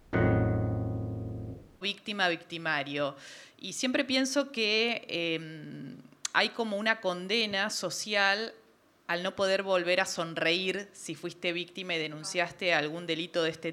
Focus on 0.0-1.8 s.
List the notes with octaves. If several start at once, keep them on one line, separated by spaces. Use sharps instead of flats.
A1 F2 D#3 F#3 F#5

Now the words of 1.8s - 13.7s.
Víctima, victimario. Y siempre pienso que em, hay como una condena social al no poder volver a sonreír si fuiste víctima y denunciaste algún delito de este